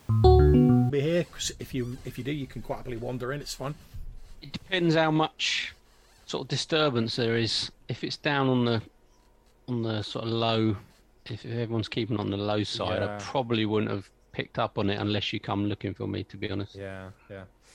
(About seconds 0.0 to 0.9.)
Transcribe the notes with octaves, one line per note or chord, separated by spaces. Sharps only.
A2
D2 F#4
D3
B3
B2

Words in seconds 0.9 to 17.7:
be here? 'Cause if you if you do, you can quite happily wander in. It's fun. It depends how much sort of disturbance there is. If it's down on the on the sort of low if everyone's keeping on the low side, I probably wouldn't have picked up on it unless you come looking for me. To be honest. Yeah, yeah.